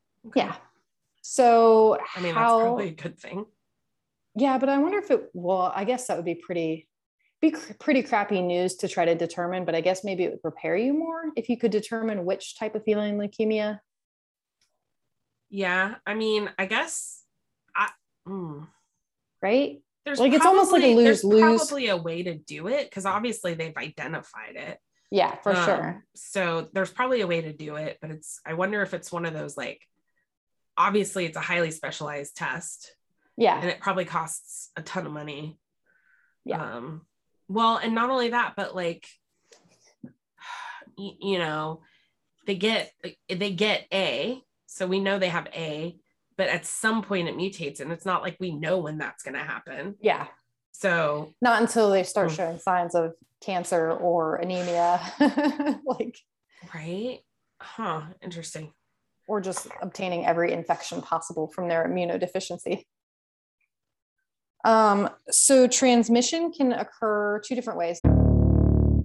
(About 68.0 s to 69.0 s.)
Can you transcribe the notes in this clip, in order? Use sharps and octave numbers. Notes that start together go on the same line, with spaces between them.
D1